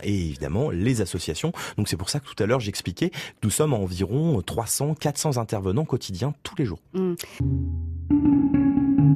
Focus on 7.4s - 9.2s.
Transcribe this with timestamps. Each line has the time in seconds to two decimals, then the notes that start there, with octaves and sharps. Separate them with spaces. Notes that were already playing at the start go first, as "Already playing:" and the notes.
Already playing: E2 C3 C#4
8.10 D4
8.25 D4
8.32 C#4
8.54 C#4
8.77 C#4
8.98 D3 C#4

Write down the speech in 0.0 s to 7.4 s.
et évidemment les associations. Donc c'est pour ça que tout à l'heure j'expliquais que nous sommes à environ 300, 400 intervenants quotidiens tous les jours. Mm.